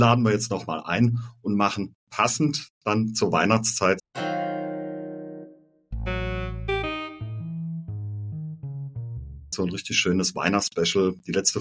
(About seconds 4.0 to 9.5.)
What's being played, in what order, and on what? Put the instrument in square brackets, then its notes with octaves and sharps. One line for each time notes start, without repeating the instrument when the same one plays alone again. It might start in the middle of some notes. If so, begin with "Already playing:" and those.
[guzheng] D#3 F#3 C4 F4 C5 F#5
[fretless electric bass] A1
[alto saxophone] F#3
G4
D#4
[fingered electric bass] A2
E3
G#2
D#3
C#3
A#2
C#2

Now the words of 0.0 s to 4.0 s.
laden wir jetzt nochmal ein und machen passend dann zur Weihnachtszeit